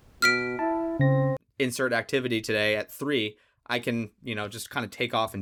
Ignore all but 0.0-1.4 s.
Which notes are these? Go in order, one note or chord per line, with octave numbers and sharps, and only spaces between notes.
B2 F6 B6 D7
E4 A5
C#3 C4 A#6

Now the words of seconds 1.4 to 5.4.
insert activity today at three, I can, you know, just kind of take off and